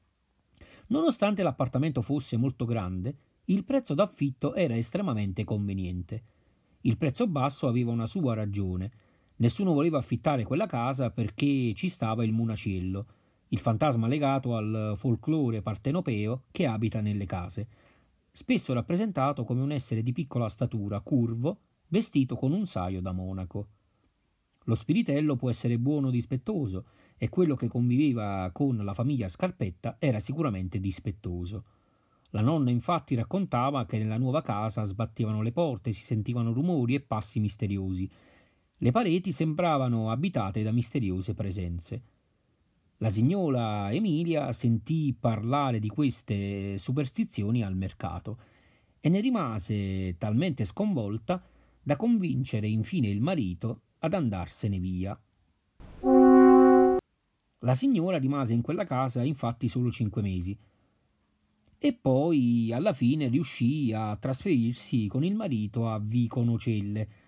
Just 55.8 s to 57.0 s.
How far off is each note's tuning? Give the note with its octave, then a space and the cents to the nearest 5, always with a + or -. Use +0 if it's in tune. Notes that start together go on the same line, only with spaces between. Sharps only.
C4 +0 F#4 +5